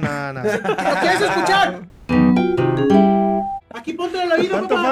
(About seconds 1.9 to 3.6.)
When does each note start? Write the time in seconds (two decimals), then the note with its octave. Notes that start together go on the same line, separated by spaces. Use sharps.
2.09 E2 D#3 F#3 B3
2.36 F4 F#4 G5
2.57 C3 D#3
2.77 C#4 G#4
2.90 G3 E4 G5